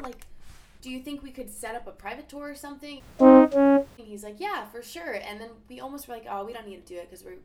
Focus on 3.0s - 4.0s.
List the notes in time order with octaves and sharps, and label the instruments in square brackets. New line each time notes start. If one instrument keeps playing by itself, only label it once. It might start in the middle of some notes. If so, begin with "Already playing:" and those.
[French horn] C4 [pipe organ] D#4
[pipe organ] C#4